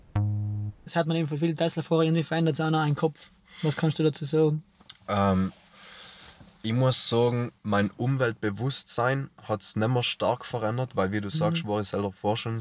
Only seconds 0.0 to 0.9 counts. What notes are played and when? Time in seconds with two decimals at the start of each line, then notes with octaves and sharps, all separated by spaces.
0.15 G#2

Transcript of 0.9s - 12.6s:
das hat man eben für viele Tesla-Fahrer, irgendwie verändert es auch noch einen Kopf. Was kannst du dazu sagen? Ähm, ich muss sagen, mein Umweltbewusstsein hat es nicht mehr stark verändert, weil wie du sagst, war ich selber vorher schon